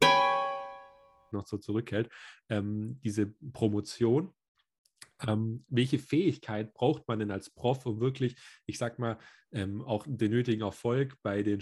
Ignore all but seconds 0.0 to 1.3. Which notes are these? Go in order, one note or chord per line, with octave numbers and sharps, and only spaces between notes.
C#5 G5 G#5 B5